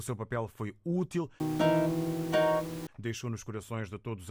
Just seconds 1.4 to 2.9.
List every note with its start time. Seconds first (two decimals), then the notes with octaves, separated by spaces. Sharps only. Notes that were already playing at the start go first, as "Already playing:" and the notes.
Already playing: B2 D#3
1.59 E3 D#4 A#4 E5
2.32 D#4 F#4 A#4 C#5